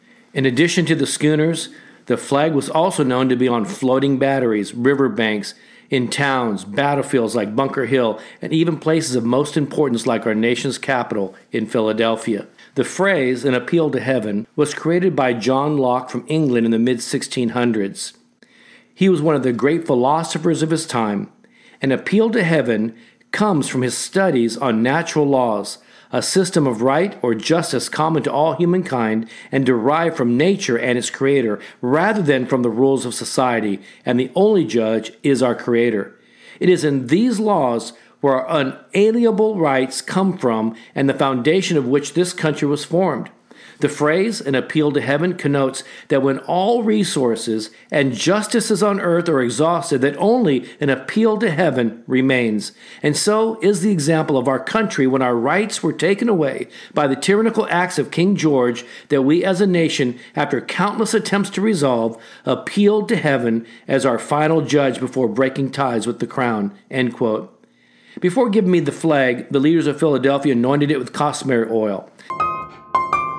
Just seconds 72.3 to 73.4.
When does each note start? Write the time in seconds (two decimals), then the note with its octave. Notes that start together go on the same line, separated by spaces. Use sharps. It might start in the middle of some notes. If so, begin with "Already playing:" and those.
Already playing: C6
72.40 D#6
72.95 C6
73.13 D6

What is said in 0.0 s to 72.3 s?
In addition to the schooners, the flag was also known to be on floating batteries, riverbanks, in towns, battlefields like Bunker Hill, and even places of most importance like our nation's capital in Philadelphia. The phrase, an appeal to heaven, was created by John Locke from England in the mid 1600s. He was one of the great philosophers of his time. An appeal to heaven comes from his studies on natural laws, a system of right or justice common to all humankind and derived from nature and its creator, rather than from the rules of society, and the only judge is our creator. It is in these laws where our unalienable rights come from and the foundation of which this country was formed. The phrase, an appeal to heaven, connotes that when all resources and justices on earth are exhausted, that only an appeal to heaven remains. And so is the example of our country when our rights were taken away by the tyrannical acts of King George, that we as a nation, after countless attempts to resolve, appealed to heaven as our final judge before breaking ties with the crown. End quote. Before giving me the flag, the leaders of Philadelphia anointed it with costmary oil